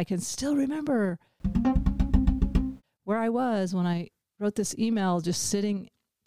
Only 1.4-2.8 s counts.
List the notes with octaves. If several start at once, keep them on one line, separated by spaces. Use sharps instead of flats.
F3
A#3
C4
C#4
C#4
C#4
C4
C4
C#4
C4